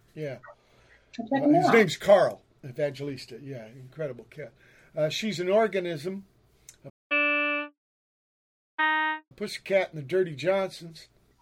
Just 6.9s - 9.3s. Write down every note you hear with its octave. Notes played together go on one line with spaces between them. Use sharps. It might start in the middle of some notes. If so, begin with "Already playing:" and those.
D4
D#4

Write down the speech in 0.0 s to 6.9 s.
Yeah. Uh, his name's Karl Evangelista. Yeah, incredible cat. Uh, she's an organism. A